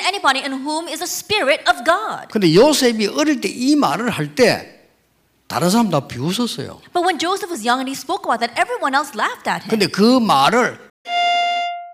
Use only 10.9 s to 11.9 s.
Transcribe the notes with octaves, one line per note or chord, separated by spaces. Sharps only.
F5